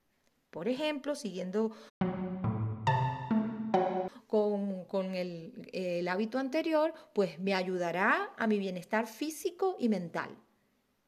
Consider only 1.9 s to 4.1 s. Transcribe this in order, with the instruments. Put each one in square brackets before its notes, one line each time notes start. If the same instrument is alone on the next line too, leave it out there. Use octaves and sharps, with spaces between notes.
[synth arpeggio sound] F#3
A2
C3 A5
A3
F#3 F#5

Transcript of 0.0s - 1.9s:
Por ejemplo, siguiendo